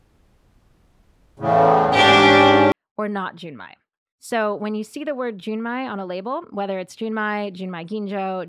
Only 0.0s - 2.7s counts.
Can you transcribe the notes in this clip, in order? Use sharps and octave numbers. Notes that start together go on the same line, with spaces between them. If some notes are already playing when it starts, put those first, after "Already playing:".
E2 A2 C#3
G#2 C#4 D4 G4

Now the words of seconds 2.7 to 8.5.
or not junmai. So when you see the word junmai on a label, whether it's junmai, junmai ginjo,